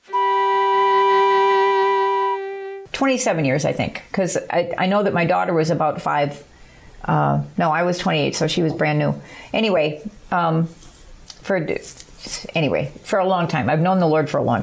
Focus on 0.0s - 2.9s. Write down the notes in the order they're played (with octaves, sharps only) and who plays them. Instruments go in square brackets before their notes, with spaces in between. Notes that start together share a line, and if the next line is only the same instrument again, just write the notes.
[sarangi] G4 [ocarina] B5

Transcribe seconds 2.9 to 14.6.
twenty-seven years I think, because I, I know that my daughter was about five. Uh, no, I was twenty-eight, so she was brand new. Anyway, um, for anyway for a long time, I've known the Lord for a long